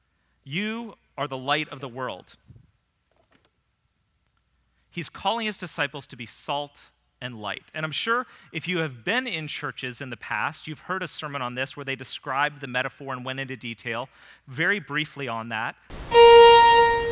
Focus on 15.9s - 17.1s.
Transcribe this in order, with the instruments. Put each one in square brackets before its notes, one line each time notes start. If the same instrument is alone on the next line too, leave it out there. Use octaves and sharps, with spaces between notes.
[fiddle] A#4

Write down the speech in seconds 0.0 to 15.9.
you are the light of the world. He's calling his disciples to be salt and light. And I'm sure if you have been in churches in the past, you've heard a sermon on this where they described the metaphor and went into detail. Very briefly on that,